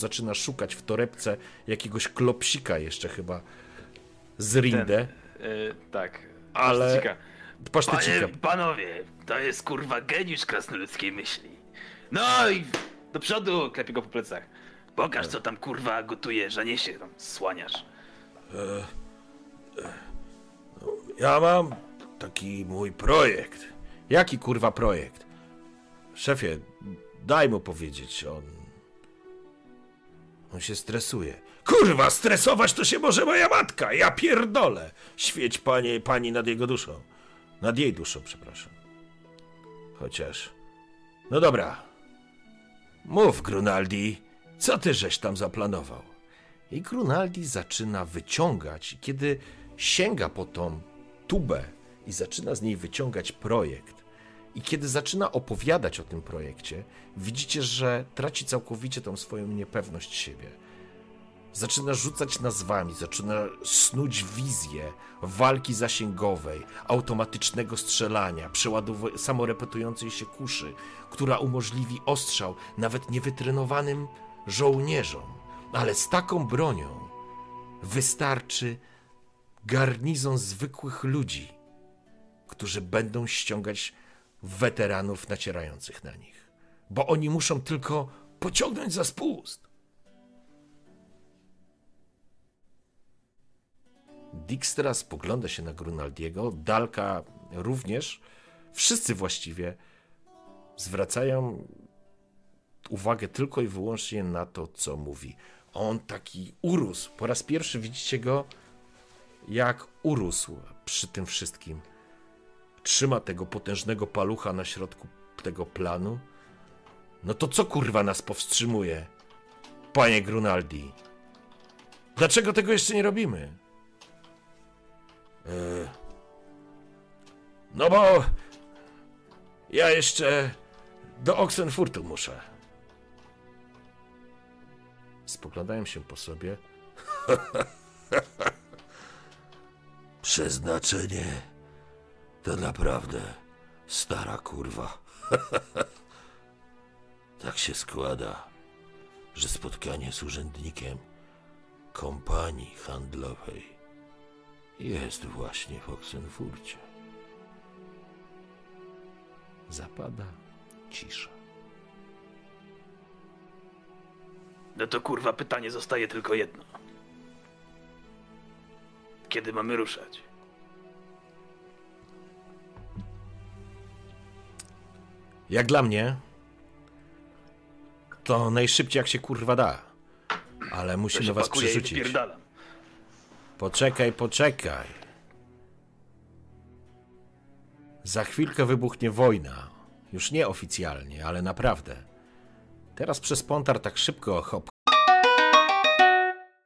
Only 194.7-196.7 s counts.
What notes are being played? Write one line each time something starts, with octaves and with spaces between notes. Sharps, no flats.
D#6
D#5 D6
F#4
B4
D#4
D#5 C#6
G4
D#5
F#4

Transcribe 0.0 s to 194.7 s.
zaczyna szukać w torebce jakiegoś klopsika jeszcze chyba z Rindę. Yy, tak. Ale- Pasztycika. Panie, panowie, to jest kurwa geniusz krasnoludzkiej myśli. No i Do przodu, klepie go po plecach. pokaż co tam kurwa gotujesz, a nie się tam słaniasz. Ja mam taki mój projekt. Jaki kurwa projekt? Szefie, daj mu powiedzieć, on... On się stresuje. Kurwa, stresować to się może moja matka! Ja pierdolę! Świeć panie, pani nad jego duszą. Nad jej duszą, przepraszam. Chociaż... No dobra. Mów, Grunaldi, co ty żeś tam zaplanował? I Grunaldi zaczyna wyciągać, kiedy sięga po tą tubę i zaczyna z niej wyciągać projekt, i kiedy zaczyna opowiadać o tym projekcie, widzicie, że traci całkowicie tą swoją niepewność siebie. Zaczyna rzucać nazwami, zaczyna snuć wizję walki zasięgowej, automatycznego strzelania, przeładow- samorepetującej się kuszy, która umożliwi ostrzał nawet niewytrenowanym żołnierzom. Ale z taką bronią wystarczy garnizon zwykłych ludzi, którzy będą ściągać weteranów nacierających na nich. Bo oni muszą tylko pociągnąć za spust. Dijkstra spogląda się na Grunaldiego, Dalka również. Wszyscy właściwie zwracają uwagę tylko i wyłącznie na to, co mówi. On taki urósł. Po raz pierwszy widzicie go, jak urósł przy tym wszystkim. Trzyma tego potężnego palucha na środku tego planu. No to co kurwa nas powstrzymuje? Panie Grunaldi. Dlaczego tego jeszcze nie robimy? E, No bo ja jeszcze do Oxenfurtu muszę. Spoglądają się po sobie. Przeznaczenie to naprawdę stara kurwa. tak się składa, że spotkanie z urzędnikiem kompanii handlowej jest właśnie w Oksenfurcie. Zapada cisza. No to kurwa pytanie zostaje tylko jedno. Kiedy mamy ruszać? Jak dla mnie, to najszybciej jak się kurwa da. Ale musimy was przerzucić. Poczekaj, poczekaj. Za chwilkę wybuchnie wojna. Już nie oficjalnie, ale naprawdę. Teraz przez Pontar tak szybko hop